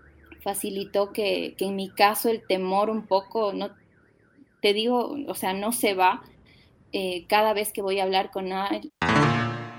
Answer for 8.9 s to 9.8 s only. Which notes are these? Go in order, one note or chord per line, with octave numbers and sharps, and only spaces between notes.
E2
A2
D3
A#2